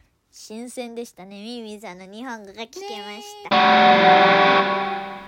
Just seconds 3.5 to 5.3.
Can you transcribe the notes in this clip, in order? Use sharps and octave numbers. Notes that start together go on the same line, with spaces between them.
G3 F#4